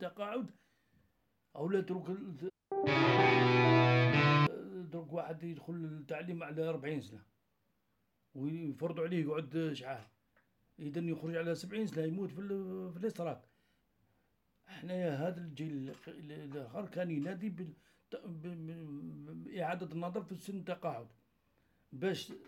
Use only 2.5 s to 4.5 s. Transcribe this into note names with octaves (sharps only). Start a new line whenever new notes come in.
G4
D4
C#3
E4
B2
F#4
B2 G4
F#4
E4
D3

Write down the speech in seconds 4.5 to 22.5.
ترك واحد يدخل التعليم على 40 سنة. ويفرضوا عليه يقعد شحال اذا يخرج على 70 سنه يموت في في الاستراك. حنايا هذا الجيل الآخر كان ينادي بإعادة النظر في سن التقاعد. باش